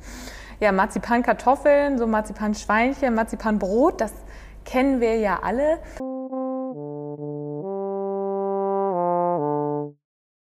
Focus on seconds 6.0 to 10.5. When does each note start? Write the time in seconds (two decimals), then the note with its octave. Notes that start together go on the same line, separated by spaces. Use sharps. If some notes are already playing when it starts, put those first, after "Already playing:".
Already playing: C4
6.30 C4
6.74 D3
7.18 D3
7.62 G3
8.94 F3
9.38 D3